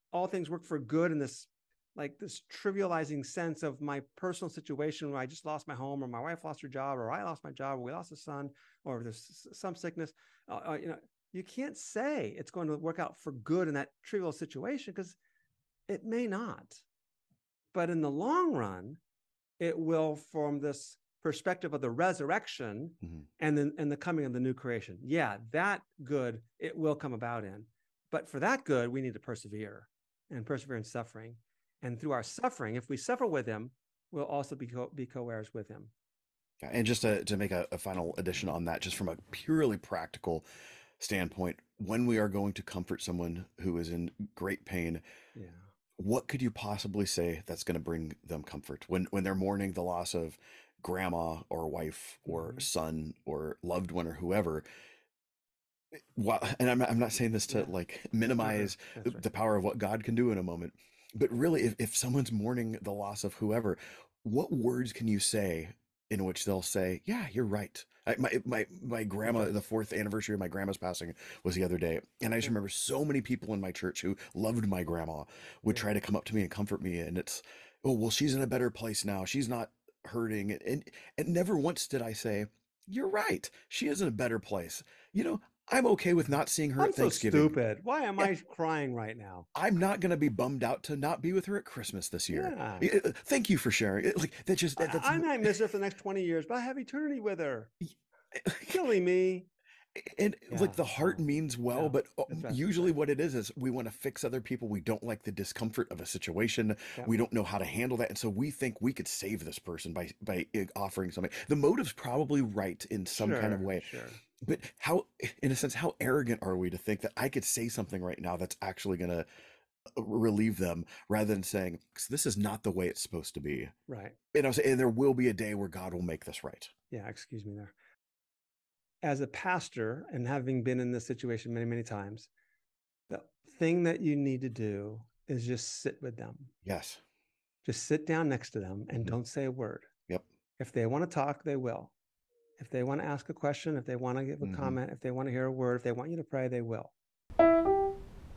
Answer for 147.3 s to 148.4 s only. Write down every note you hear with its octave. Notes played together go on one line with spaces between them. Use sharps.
E4
G4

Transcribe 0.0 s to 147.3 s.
all things work for good in this like this trivializing sense of my personal situation where I just lost my home or my wife lost her job or I lost my job or we lost a son or there's some sickness. Uh, uh, you know, you can't say it's going to work out for good in that trivial situation because it may not. But in the long run, it will from this perspective of the resurrection Mhm. and then and the coming of the new creation. Yeah, that good it will come about in. But for that good, we need to persevere and persevere in suffering. And through our suffering, if we suffer with him, we'll also be co- be co-heirs with him. And just to, to make a, a final addition on that, just from a purely practical standpoint, when we are going to comfort someone who is in great pain, Yeah. what could you possibly say that's going to bring them comfort when when they're mourning the loss of grandma or wife or Mhm. son or loved one or whoever? Well, and I'm not, I'm not saying this to Yeah. like minimize right. the power of what God can do in a moment, but really, if, if someone's mourning the loss of whoever, what words can you say in which they'll say, "Yeah, you're right." I, my my my grandma, the fourth anniversary of my grandma's passing was the other day, and I just remember so many people in my church who loved my grandma would try to come up to me and comfort me, and it's, "Oh, well, she's in a better place now. She's not hurting. And, and never once did I say, You're right. She is in a better place. You know, I'm okay with not seeing her I'm at so Thanksgiving. stupid. Why am I crying right now? I'm not going to be bummed out to not be with her at Christmas this year. Yeah. Uh, Thank you for sharing. It- Like that just that, that's I, I might miss her for the next 20 years, but I have eternity with her. Killing me. and Yeah, like the heart yeah. means well, Yeah, but uh, right. usually what it is is we want to fix other people. We don't like the discomfort of a situation. Yeah. We don't know how to handle that, and so we think we could save this person by by uh, offering something. The motive's probably right in some kind of way, Sure. But how, in a sense, how arrogant are we to think that I could say something right now that's actually going to relieve them, rather than saying this is not the way it's supposed to be. Right. And I was, and there will be a day where God will make this right. Yeah. Excuse me there. As a pastor and having been in this situation many, many times, the thing that you need to do is just sit with them. Yes. Just sit down next to them and Mhm. don't say a word. Yep. If they want to talk, they will. If they want to ask a question, if they want to give a Mhm. comment, if they want to hear a word, if they want you to pray, they will.